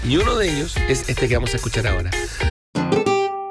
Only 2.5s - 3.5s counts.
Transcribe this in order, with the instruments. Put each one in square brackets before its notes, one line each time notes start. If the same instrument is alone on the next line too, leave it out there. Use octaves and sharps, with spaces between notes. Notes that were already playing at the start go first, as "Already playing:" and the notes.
[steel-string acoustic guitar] F2 D3 F3 D4
G4
A4
G4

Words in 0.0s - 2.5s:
Y uno de ellos es este que vamos a escuchar ahora,